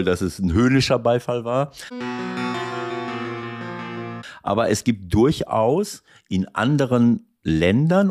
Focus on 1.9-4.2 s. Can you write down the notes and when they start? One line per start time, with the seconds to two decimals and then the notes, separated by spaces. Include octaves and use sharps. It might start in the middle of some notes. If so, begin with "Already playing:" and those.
Already playing: B3
2.00 B2
2.19 F#3
2.37 B2
2.54 B2 F4
2.72 B2
2.90 B2
3.08 A#2
3.25 A#2
3.43 A#2
3.61 F3
3.79 A#2
3.97 A#2